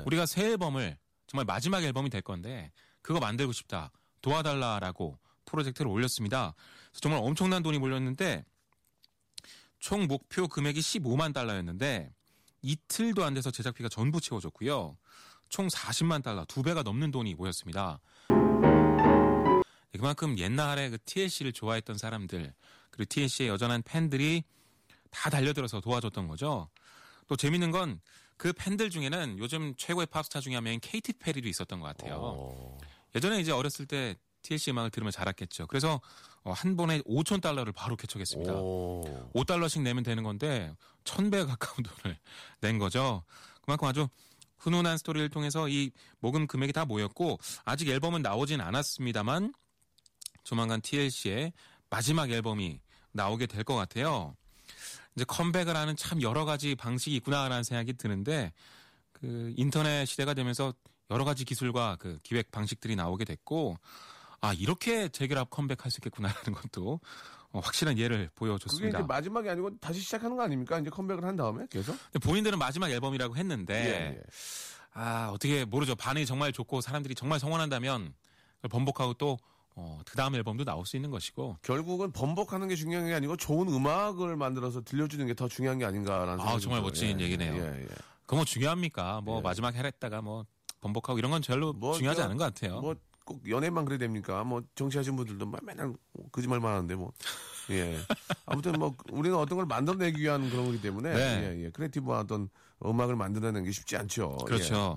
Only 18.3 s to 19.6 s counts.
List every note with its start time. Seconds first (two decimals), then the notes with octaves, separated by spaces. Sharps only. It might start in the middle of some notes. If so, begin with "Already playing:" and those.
Already playing: D2 C3 F3 G#3
18.62 D#2 D#3 G#3 C#4
18.99 A5
19.04 D#2 D#3 G#3 C#4 A#5
19.45 C#3 F#3 B5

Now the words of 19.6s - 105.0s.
네, 그만큼 옛날에 그 TLC를 좋아했던 사람들, 그리고 TLC의 여전한 팬들이 다 달려들어서 도와줬던 거죠. 또 재밌는 건 그 팬들 중에는 요즘 최고의 팝스타 중에 한 명인 케이티 페리도 있었던 것 같아요. 어. 예전에 이제 어렸을 때 TLC 음악을 들으면 자랐겠죠. 그래서 어, 한 번에 5천 달러를 바로 개척했습니다. 오. 5달러씩 내면 되는 건데 1000배 가까운 돈을 낸 거죠. 그만큼 아주 훈훈한 스토리를 통해서 이 모금 금액이 다 모였고 아직 앨범은 나오진 않았습니다만 조만간 TLC의 마지막 앨범이 나오게 될 것 같아요. 이제 컴백을 하는 참 여러 가지 방식이 있구나라는 생각이 드는데 그 인터넷 시대가 되면서 여러 가지 기술과 그 기획 방식들이 나오게 됐고 아 이렇게 재결합 컴백할 수 있겠구나라는 것도 어, 확실한 예를 그게 보여줬습니다. 이제 마지막이 아니고 다시 시작하는 거 아닙니까? 이제 컴백을 한 다음에 계속? 본인들은 마지막 앨범이라고 했는데 예, 예. 아 어떻게 모르죠 반응이 정말 좋고 사람들이 정말 성원한다면 번복하고 또 어, 그 다음 앨범도 나올 수 있는 것이고 결국은 번복하는 게 중요한 게 아니고 좋은 음악을 만들어서 들려주는 게 더 중요한 게 아닌가라는 아, 생각이 정말 들어요. 멋진 얘기네요. 예, 예. 그거 뭐 중요합니까 뭐 마지막에 했다가 뭐 번복하고 이런 건 별로 뭐 중요하지 저, 않은 것 같아요 뭐 꼭 연예인만 그래야 됩니까? 뭐 정치하신 분들도 막 맨날 거짓말만 하는데 뭐. 예. 아무튼 뭐 우리는 어떤 걸 만들어내기 위한 그런 거기 때문에 네. 예, 예. creative한 어떤 음악을 만들어내는 게 쉽지 않죠. 그렇죠.